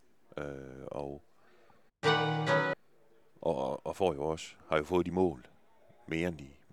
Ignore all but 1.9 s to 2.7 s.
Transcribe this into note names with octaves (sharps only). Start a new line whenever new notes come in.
A#2 D#3 B4 D5 F#5
F#3 B3 C#4 B4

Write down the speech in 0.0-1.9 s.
Øh, og,